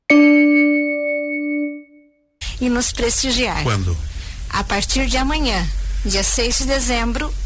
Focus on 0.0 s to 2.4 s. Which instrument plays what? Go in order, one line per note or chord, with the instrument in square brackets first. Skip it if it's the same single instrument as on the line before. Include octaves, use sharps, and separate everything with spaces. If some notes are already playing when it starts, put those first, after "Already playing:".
[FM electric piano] D4 D5 C#7